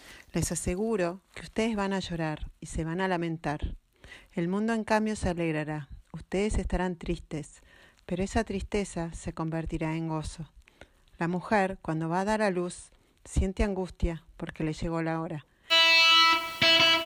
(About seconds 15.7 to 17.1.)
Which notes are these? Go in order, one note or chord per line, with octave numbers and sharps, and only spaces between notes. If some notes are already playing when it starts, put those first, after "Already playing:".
Already playing: E4
E4
E4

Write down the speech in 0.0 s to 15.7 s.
les aseguro que ustedes van a llorar y se van a lamentar. El mundo en cambio se alegrará. Ustedes estarán tristes, pero esa tristeza se convertirá en gozo. La mujer, cuando va a dar a luz, siente angustia porque le llegó la hora